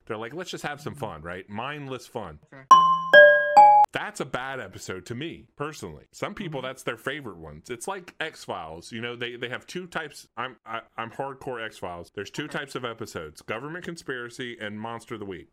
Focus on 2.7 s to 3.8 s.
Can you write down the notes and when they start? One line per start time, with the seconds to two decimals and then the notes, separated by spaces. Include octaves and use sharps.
2.71 C6
3.13 D5
3.57 G#5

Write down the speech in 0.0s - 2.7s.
They're like, let's just have some fun, right? Mindless fun. Okay.